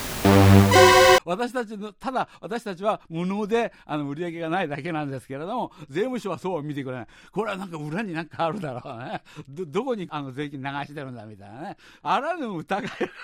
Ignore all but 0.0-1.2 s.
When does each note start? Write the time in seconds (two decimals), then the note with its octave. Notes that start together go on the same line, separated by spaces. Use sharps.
0.25 G2
0.71 F#4 C5 B5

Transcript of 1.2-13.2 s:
私たちの、ただ私たちは無能で、あの、売り上げがないだけなんですけれども、税務署はそう見てくれない。これはなんか裏になんかあるだろうね。ど、どこにあの税金流してるんだみたいなね。あらぬ疑い